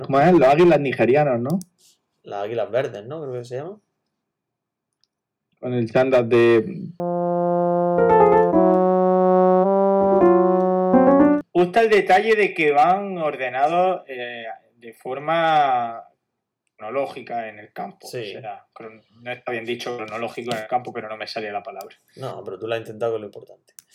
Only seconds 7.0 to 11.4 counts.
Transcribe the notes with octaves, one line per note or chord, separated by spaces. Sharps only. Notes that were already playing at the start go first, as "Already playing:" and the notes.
Already playing: F3
A#4
A4
G#4
A4
F#3 E4
G3
G4
F#4
F#3 F4
C4
C#4
D4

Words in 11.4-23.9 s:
Gusta el detalle de que van ordenados eh, de forma cronológica en el campo. Sí. Será cron- no está bien dicho cronológico en el campo, pero no me salía la palabra. No, pero tú la has intentado con lo importante.